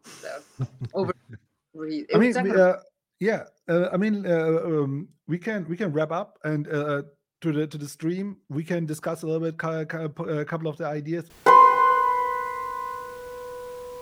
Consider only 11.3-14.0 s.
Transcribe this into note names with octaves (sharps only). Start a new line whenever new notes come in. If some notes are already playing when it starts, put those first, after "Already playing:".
B4 C6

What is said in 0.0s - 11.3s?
So over. I mean, It's not we, gonna- uh, yeah. Uh, I mean, uh, um, we can we can wrap up and uh, to the to the stream. We can discuss a little bit pu- a couple of the ideas.